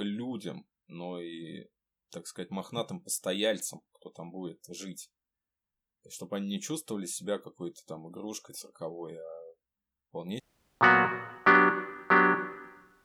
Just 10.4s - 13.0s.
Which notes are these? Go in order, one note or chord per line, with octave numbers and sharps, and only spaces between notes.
A#2 F#3 B3 F#4 A#4
F#3 B3 D4 G4
F#3 B3 D4 G4